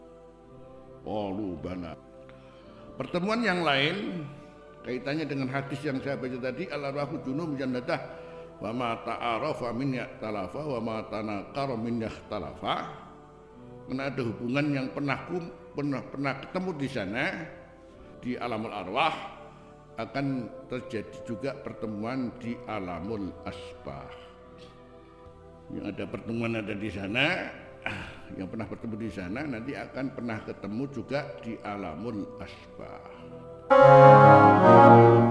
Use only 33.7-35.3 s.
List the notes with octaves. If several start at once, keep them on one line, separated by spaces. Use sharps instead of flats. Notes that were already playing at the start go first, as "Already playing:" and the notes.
Already playing: C4 C#4
C#3
G#2
G#2
F#3
A#2 D#4
C#4
A#2